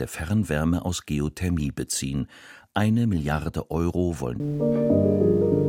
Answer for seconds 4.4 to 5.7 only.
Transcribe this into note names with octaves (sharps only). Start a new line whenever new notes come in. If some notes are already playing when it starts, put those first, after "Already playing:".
Already playing: D3
A#3 D5
D5
G2 D#5
G#4
F3 G#4
A#4
D3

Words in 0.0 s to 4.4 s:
der Fernwärme aus Geothermie beziehen. Eine Milliarde Euro wollen